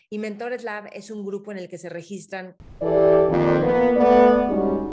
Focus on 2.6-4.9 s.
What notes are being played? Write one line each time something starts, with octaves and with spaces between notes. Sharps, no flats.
E3 G4 A4 D5
F2 A#2 D#3
A#3 B3
A3 B3 D5
G3 G#3 C#4 D#4 F#4 G#4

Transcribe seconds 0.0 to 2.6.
Y Mentores Lab es un grupo en el que se registran